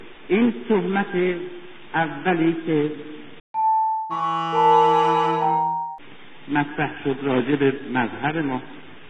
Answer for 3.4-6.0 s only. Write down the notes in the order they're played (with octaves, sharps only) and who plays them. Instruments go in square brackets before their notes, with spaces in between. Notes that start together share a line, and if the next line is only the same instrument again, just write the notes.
[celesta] A5
[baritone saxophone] E3 [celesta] C#6
[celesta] A#4 A5 B5
G5 A#5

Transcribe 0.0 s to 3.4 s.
این تهمت اولی که